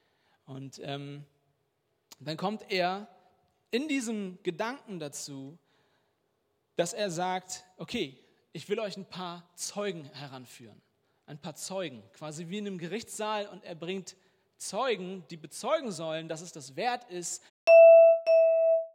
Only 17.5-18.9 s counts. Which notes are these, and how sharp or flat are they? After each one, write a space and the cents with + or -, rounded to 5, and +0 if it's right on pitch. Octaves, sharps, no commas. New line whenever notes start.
E5 +10
E5 -10